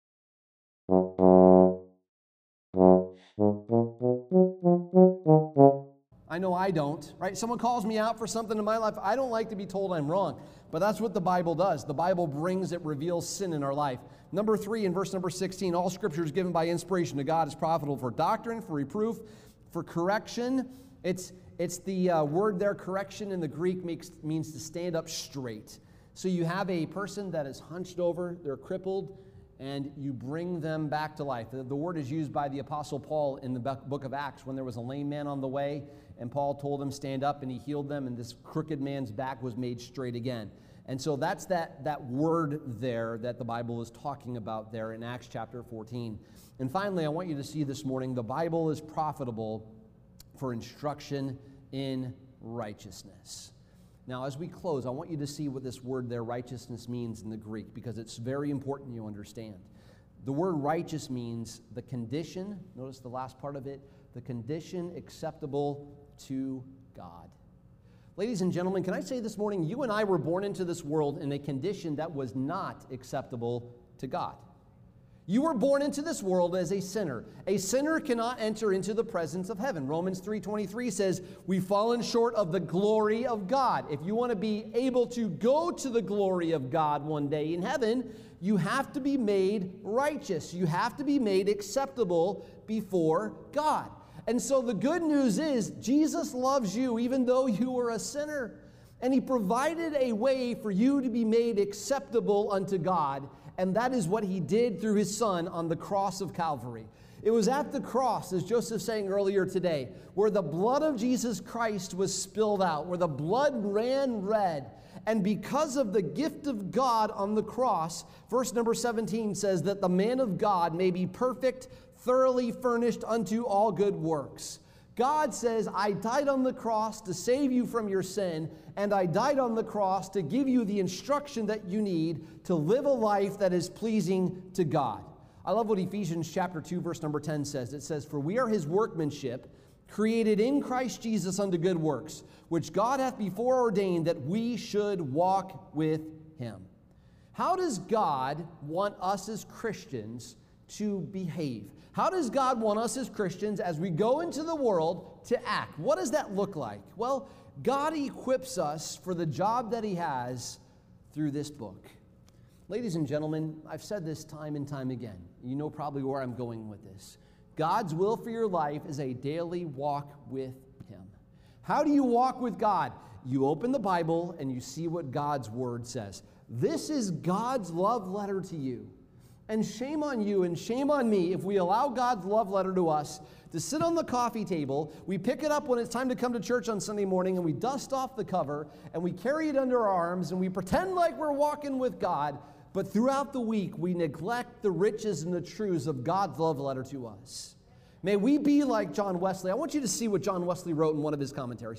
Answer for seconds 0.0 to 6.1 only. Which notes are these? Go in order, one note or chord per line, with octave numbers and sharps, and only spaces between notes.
F#2
F#2
F#2
G#2
A#2
B2
F#3
F3
F#3
D#3
C#3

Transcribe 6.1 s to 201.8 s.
I know I don't, right? Someone calls me out for something in my life. I don't like to be told I'm wrong, but that's what the Bible does. The Bible brings, it reveals sin in our life. Number three, in verse number 16, all scripture is given by inspiration to God is profitable for doctrine, for reproof, for correction. It's, it's the uh, word there, correction in the Greek makes, means to stand up straight. So you have a person that is hunched over, they're crippled, and you bring them back to life. The, the, word is used by the Apostle Paul in the book of Acts when there was a lame man on the way, and Paul told him, Stand up, and he healed them, and this crooked man's back was made straight again. And so that's that, that word there that the Bible is talking about there in Acts chapter 14. And finally, I want you to see this morning the Bible is profitable for instruction in righteousness. Now, as we close, I want you to see what this word there, righteousness, means in the Greek, because it's very important you understand. The word righteous means the condition, notice the last part of it, the condition acceptable to God. Ladies and gentlemen, can I say this morning, you and I were born into this world in a condition that was not acceptable to God. You were born into this world as a sinner. A sinner cannot enter into the presence of heaven. Romans 3:23 says, "We've fallen short of the glory of God." If you want to be able to go to the glory of God one day in heaven, you have to be made righteous. You have to be made acceptable before God. And so the good news is Jesus loves you even though you were a sinner. And he provided a way for you to be made acceptable unto God and that is what he did through his son on the cross of Calvary. It was at the cross, as Joseph saying earlier today, where the blood of Jesus Christ was spilled out, where the blood ran red. And because of the gift of God on the cross, verse number 17 says that the man of God may be perfect, thoroughly furnished unto all good works. God says, I died on the cross to save you from your sin, and I died on the cross to give you the instruction that you need to live a life that is pleasing to God. I love what Ephesians chapter 2 verse number 10 says. It says, "For we are his workmanship, created in Christ Jesus unto good works, which God hath before ordained that we should walk with him." How does God want us as Christians to behave? How does God want us as Christians, as we go into the world, to act? What does that look like? Well, God equips us for the job that He has through this book. Ladies and gentlemen, I've said this time and time again. You know probably where I'm going with this. God's will for your life is a daily walk with Him. How do you walk with God? You open the Bible and you see what God's Word says. This is God's love letter to you. And shame on you and shame on me if we allow God's love letter to us to sit on the coffee table. We pick it up when it's time to come to church on Sunday morning and we dust off the cover and we carry it under our arms and we pretend like we're walking with God. But throughout the week, we neglect the riches and the truths of God's love letter to us. May we be like John Wesley. I want you to see what John Wesley wrote in one of his commentaries.